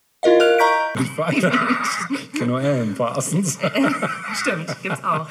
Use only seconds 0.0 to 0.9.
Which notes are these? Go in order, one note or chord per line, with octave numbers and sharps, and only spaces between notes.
E4 F4 A#4 D#5 F5
A#4 F5 F6 F#6 F7
D#5 A#5 C#6 G6 B6 D7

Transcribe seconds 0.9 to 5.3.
Ich. Ich kenne nur Alan Parsons. Stimmt, gibt's auch.